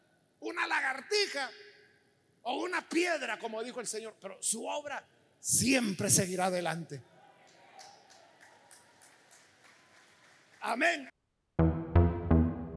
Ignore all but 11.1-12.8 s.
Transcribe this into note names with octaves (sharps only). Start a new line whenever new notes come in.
E2
F2
E2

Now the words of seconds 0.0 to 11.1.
una lagartija o una piedra, como dijo el Señor. Pero su obra siempre seguirá adelante. Amén.